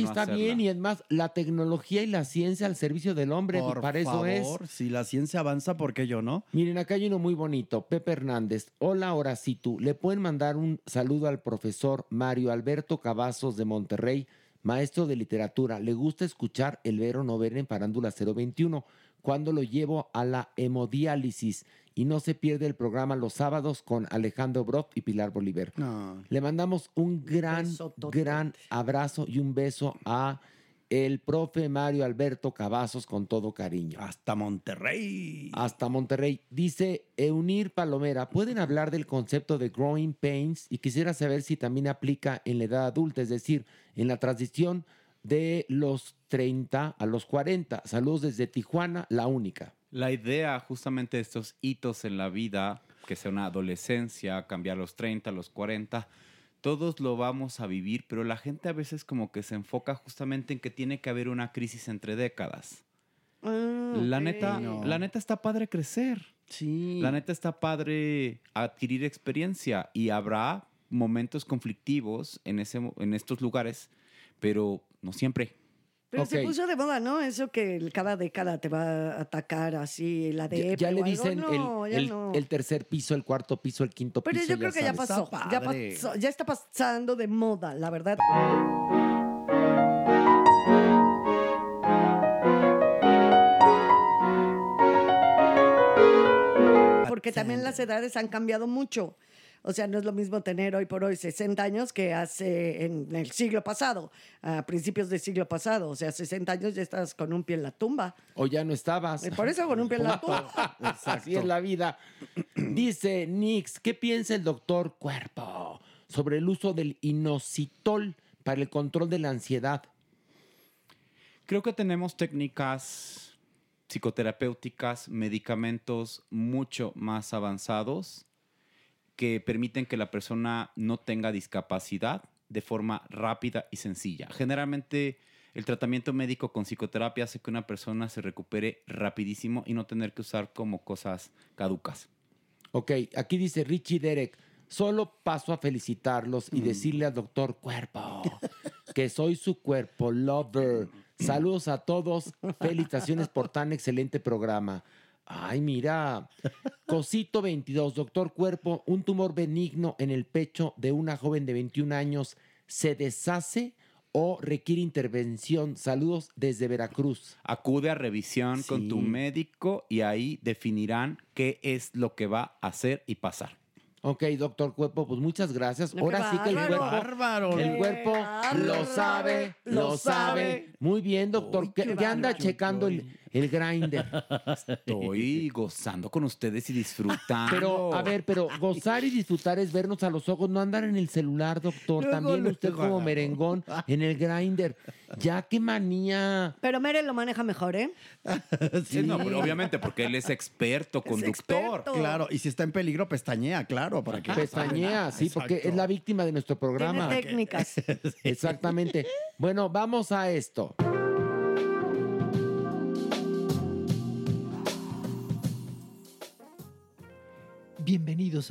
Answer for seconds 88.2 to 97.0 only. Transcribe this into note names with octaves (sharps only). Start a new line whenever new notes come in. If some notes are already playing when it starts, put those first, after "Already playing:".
Already playing: G#5 A#5
D#3 F#3 B3
F#3 A#3 D#4
D#3 A#3 C#4 C#5
D#5
F5
F#3 A#3 D#4 F#4 A#4 G#5
B5
A#5
F#3 A#3 D#4 G#4
G#3 D#4 G#4 C#5
F3 G#3 D#4 G#5
F#5
D#5
F3 B3 F4 B4
C#5
D#5
G#3 C#4 F#4 A#4 F#5
F#5
F#3 C#4 G#4 B4 A#5
B5
F#3 B3 F4
C#4 F#4 A#4 C#5 A#5
A#5
F#5
F5
C#4 F4 G#4 D#5
C#5
B4
A#3 C#4 G#4 A#4 B4
B4
G#3 B3 F4 C#5
A#4
G#4